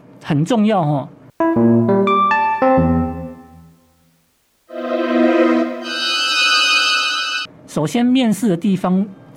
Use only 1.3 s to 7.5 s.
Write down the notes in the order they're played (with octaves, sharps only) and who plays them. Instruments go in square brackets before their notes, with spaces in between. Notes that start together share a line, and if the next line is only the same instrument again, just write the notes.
[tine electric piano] E4
A#2
G3
D6
A5
C4
E2
[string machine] B3 E4 F4 C5 D#5 E5
[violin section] D#6 E6 F#6 G6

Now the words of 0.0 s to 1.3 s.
很重要哈。